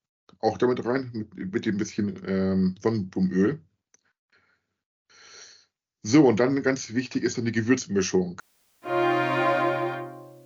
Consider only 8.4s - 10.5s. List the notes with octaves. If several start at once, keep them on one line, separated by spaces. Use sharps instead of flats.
C3 D#4 F4 C#5 G5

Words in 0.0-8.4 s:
Auch damit rein, mit, mit dem bisschen ähm, Sonnenblumenöl. So, und dann ganz wichtig ist dann die Gewürzmischung.